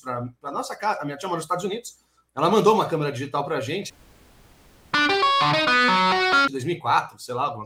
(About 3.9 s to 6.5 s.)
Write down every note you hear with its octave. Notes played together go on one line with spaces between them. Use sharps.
D4
G4
C#5
D3
D#4
B3
F#3
F#4
C#4